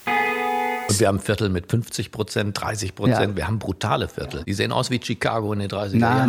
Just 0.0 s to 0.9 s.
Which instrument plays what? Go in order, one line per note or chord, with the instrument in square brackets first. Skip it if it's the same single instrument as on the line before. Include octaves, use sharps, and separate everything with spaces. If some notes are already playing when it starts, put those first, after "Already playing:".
[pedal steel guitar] B3 G#4 A4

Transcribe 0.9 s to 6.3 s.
Und wir haben Viertel mit 50 Prozent, 30 Prozent. Ja. Wir haben brutale Viertel. Die sehen aus wie Chicago in den 30er Na, Jahren.